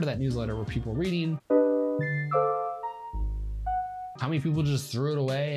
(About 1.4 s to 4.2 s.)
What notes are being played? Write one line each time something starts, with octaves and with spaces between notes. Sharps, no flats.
D4 G4 B4 D#5
D3 A6 C7
A4 C5 F5 D6 E6
A#5
G#1
F#5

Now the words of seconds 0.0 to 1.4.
of that newsletter were people reading?